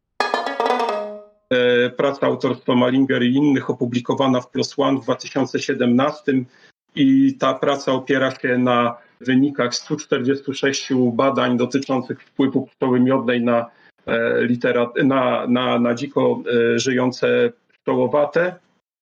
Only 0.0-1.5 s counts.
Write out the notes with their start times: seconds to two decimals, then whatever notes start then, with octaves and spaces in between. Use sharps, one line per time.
0.20 G#4
0.34 F4
0.46 C#4
0.60 A#3
0.66 C#4
0.70 B3
0.79 A#3
0.89 G#3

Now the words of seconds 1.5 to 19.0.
praca autorstwa Malinger i innych opublikowana w PLOS ONE w 2017 i ta praca opiera się na wynikach 146 badań dotyczących wpływu pszczoły miodnej na, e, literat- na, na, na dziko e, żyjące pszczołowate.